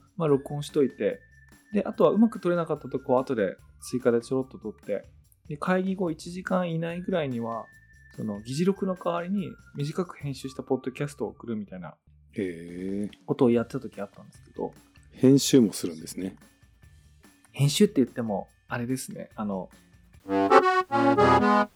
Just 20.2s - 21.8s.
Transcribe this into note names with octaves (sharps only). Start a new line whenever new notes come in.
G2
C4 C#4 F#4 G4 A4
F#4
A#2 C#4
F2 B2 G3 G#4
G#3 B3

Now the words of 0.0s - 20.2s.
まあ、録音しといて、で、あとはうまく取れなかったとこを後で追加でちょろっと取って、で会議後1時間以内ぐらいには、その議事録の代わりに短く編集したポッドキャストを送るみたいなえー、ことをやってた時あったんですけど、編集もするんですね。編集って言っても、あれですね、あの、